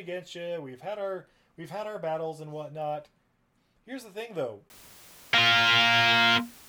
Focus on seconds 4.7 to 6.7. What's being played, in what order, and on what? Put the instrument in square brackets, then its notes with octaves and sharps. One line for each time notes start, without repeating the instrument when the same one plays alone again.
[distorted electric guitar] A#3 F4